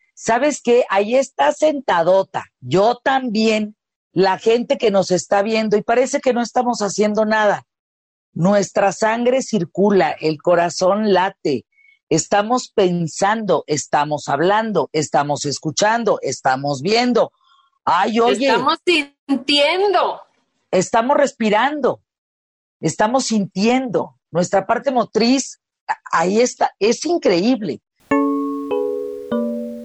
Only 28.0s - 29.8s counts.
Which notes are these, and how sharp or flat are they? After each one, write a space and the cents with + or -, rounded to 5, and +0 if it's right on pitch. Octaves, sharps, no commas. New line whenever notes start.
C#4 +25 A4 +0 C#6 -20
G#4 +0 B4 -10
A#3 +0 B4 +0 D5 +0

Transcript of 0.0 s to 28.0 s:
¿sabes qué? Ahí está sentadota. Yo también la gente que nos está viendo y parece que no estamos haciendo nada. Nuestra sangre circula, el corazón late, estamos pensando, estamos hablando, estamos escuchando, estamos viendo. Ay, oye. Estamos sintiendo. Estamos respirando, estamos sintiendo. Nuestra parte motriz, ahí está, es increíble.